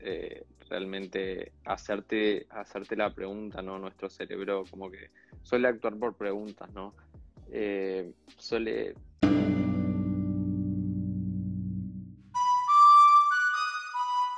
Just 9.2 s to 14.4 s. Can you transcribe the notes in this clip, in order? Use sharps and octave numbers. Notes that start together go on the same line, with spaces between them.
B1 G2 D4
B5
D6
F#6
D#6
B5